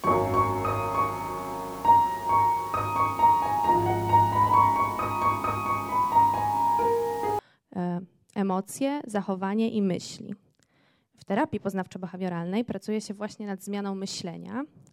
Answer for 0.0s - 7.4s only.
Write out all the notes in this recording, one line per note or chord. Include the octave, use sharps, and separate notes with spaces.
G#1 F#2 D#3 F#3 C#6
C#6
D#6
C#6
A#5
C#6
D#6
C#6
A#5
G#5
G#1 G#2 F3 G#3 A#5
F#5
A#5
B5
B5
C#6
C#6
D#6
C#6
D#6
C#6
B5
A#5
G#5
A#4
G#4